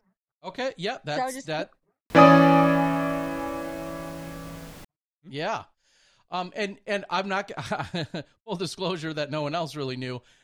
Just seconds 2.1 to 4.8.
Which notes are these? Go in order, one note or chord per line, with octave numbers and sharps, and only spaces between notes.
E3 C#4 D5 G#5 D#6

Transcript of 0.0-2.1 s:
Okay, yeah, that's just- that.